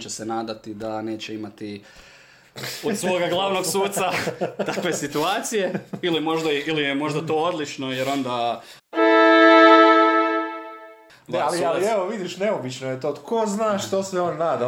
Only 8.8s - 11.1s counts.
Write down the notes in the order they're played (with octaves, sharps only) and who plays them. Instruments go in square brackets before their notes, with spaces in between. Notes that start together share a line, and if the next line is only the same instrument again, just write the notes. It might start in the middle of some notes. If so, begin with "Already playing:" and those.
[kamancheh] E4 A4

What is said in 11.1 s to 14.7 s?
Da, ali, ali evo vidiš, neobično je to. Tko zna što se on nada?